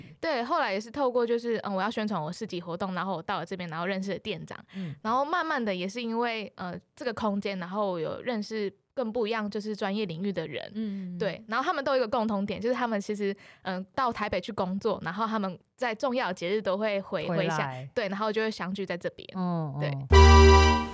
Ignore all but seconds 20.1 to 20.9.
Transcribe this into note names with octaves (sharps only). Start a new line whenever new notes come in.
D#2 G4 B5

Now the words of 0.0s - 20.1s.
对后来也是透过就是嗯，我要宣传我市集活动，然后我到了这边，然后认识了店长，嗯，然后慢慢的也是因为呃这个空间，然后有认识。更不一样，就是专业领域的人，嗯，对，然后他们都有一个共同点，就是他们其实，嗯，到台北去工作，然后他们在重要节日都会回回来，对，然后就会相聚在这边，嗯，对，